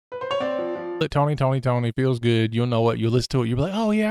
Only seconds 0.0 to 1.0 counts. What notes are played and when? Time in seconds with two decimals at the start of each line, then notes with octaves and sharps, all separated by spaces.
0.12 B4
0.21 C5
0.31 C#5
0.40 C4 D5
0.58 F3
0.75 F3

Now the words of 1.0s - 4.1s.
it. Tony, Tony, Tony. Feels good. You'll know what You'll listen to it. You'll be like, oh yeah,